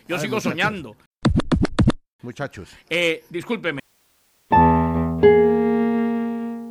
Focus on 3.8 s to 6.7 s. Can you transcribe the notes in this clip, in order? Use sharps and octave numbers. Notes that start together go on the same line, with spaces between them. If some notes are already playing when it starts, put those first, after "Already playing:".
E2 A5
A#3 G#4